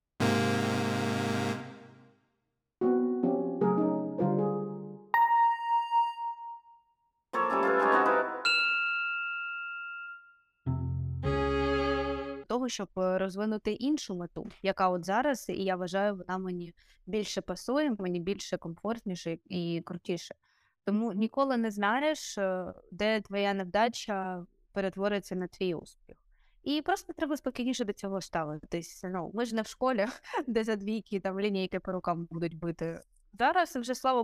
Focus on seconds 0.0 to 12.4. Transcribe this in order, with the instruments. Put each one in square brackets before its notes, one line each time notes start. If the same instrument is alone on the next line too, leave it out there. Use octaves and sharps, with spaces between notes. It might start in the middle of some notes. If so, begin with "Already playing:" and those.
[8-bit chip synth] G#2 C3 A#3
[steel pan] B3 C4 F#4
F3 C4 C#4 F4 G4
C#3 F#3 A3 G#4 A#4
C#4 D#4
D3 G3 F4 A#4 C5
G#4
[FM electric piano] A#5
[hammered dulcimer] F3 A#3 A4 C#5
G3 A3 C#4 A4
F4 A4 B4
G#3 D#4 G4 C#5
C4 D#4 F#4 A4
E4 F4 B4
[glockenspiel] F6 E7 F7
[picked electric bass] F1 C3
[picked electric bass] C#2 [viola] C#4 G#4